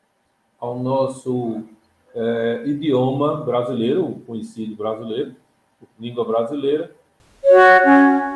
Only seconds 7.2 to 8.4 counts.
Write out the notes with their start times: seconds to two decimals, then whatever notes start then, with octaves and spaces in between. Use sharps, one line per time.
7.46 F#4 C#5
7.84 C#4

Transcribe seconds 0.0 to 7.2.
ao nosso é, idioma brasileiro, conhecido brasileiro, língua brasileira,